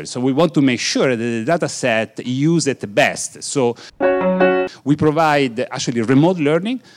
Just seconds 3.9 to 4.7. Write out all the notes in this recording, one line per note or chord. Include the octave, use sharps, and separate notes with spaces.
C#4 F#4 C#5
F#3
C#4 F#4 C#5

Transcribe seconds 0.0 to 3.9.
So we want to make sure that the data set used at best. So